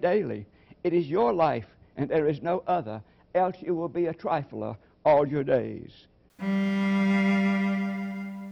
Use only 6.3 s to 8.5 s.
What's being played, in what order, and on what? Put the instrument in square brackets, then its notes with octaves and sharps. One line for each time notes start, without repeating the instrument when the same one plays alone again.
[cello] G3 F5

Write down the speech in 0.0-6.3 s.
daily. It is your life, and there is no other, else you will be a trifler all your days.